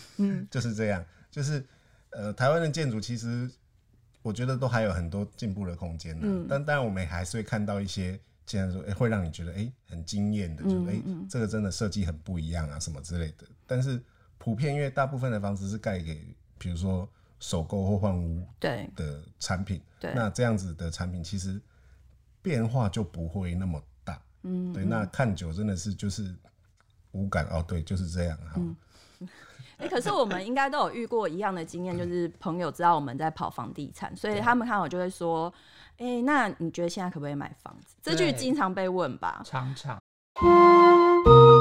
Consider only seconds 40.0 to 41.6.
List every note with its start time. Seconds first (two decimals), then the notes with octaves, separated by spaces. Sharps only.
40.42 F3 G3 F4 C6
41.26 C3 B3 A#4 D#6